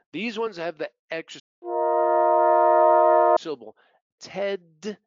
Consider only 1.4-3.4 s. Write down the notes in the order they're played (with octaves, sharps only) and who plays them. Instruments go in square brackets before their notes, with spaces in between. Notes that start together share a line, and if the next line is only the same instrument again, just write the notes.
[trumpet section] F4 A#4 D#5